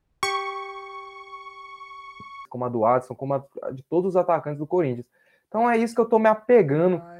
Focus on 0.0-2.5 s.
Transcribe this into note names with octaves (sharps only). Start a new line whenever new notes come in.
G4 C#6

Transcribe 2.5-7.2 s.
como a do Adson, como a de todos os atacantes do Corinthians. Então é isso que eu tô me apegando